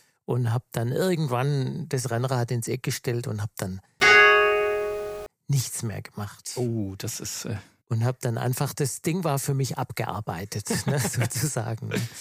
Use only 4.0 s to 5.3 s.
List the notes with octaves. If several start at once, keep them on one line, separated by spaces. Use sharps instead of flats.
F#4 G#4 C#5 D#5 F#5